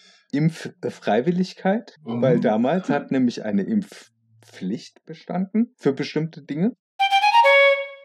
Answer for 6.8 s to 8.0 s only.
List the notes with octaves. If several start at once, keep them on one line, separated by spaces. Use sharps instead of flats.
G5
G5
G#5
A#5
C#5